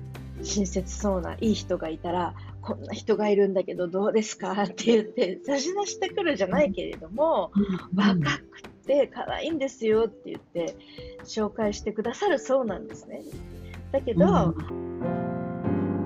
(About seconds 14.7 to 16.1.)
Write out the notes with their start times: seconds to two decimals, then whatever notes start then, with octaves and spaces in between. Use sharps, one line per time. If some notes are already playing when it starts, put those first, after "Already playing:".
Already playing: F2 C3 F3
15.01 C2 A#2 F3 C4 F4
15.64 G1 G2 F3 G#3 C#4